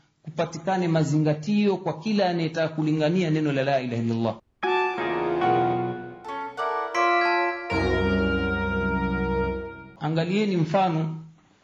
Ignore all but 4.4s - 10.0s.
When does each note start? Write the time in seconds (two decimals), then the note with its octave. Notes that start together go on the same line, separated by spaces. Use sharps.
4.63 F#4 G#5 A5 D6
4.98 E2 C#3 A#3 D#4 F4 G#4 C#5
5.41 B1 B2 F#4 A#4 F#5 G5
6.24 C#4 A4
6.57 E4 A4 A#4 D5 F#5
6.94 F4 C#5 D5 C6 E6 B6 D7
7.21 A5 G#6
7.70 C2 F#2 A#4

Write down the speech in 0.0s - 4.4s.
kupatikane mazingatio kwa kila anayetaka kulingania neno la la ilaha illallah.